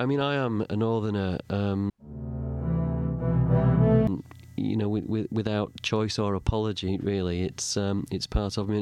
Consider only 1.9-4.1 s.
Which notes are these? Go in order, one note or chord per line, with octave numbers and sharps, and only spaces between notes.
D2 C3
E3
C2 B2 E3
E3 G3
A3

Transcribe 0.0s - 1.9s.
I mean. I am a northerner.